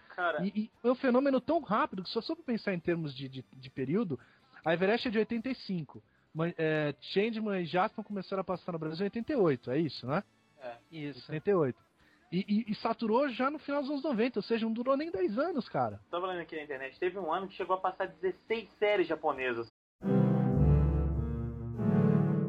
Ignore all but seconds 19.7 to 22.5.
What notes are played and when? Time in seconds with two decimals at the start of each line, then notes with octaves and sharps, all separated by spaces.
20.04 C3 D#3 E3 G3 B3 C4
20.53 G1 C#2 G#2 D3 E3
21.14 A#2
21.77 A2 D3 E3 F#3 G#3 A3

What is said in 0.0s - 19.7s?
Cara, E, e é um fenômeno tão rápido que só soube pensar em termos de, de, de período, a Everest é de 85. Mas, é, Changeman e Jasper começaram a passar no Brasil em 88, é isso, né? Isso. 88. E, e- e saturou já no final dos anos 90, ou seja, não durou nem 10 anos, cara. Tava lendo aqui na internet, teve um ano que chegou a passar 16 séries japonesas,